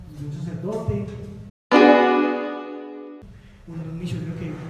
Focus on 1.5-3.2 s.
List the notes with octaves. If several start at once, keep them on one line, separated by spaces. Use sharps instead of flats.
B3 D4 F#4 G#4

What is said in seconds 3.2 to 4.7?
un misionero que es